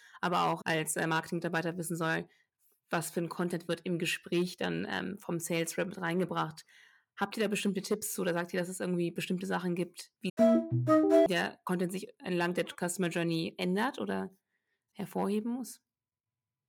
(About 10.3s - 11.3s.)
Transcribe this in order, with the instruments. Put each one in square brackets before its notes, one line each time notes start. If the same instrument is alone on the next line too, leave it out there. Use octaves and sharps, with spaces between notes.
[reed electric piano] A#3 [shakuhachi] E5
[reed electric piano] E4
B2
[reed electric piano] D#4 [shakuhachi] D#5
[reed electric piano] G4
[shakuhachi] E5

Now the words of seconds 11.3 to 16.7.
der Content sich entlang der Customer Journey ändert oder hervorheben muss?